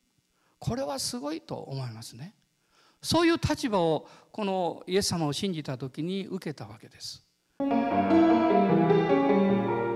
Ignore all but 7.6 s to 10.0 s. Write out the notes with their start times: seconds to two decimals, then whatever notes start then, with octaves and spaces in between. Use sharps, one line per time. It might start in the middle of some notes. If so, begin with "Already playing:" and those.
Already playing: C#4
7.71 A#3
7.91 G2
8.10 E4
8.30 A#3
8.50 G3
8.69 E3
8.90 G4
9.09 C#4
9.29 G3
9.49 A#2
9.68 A#4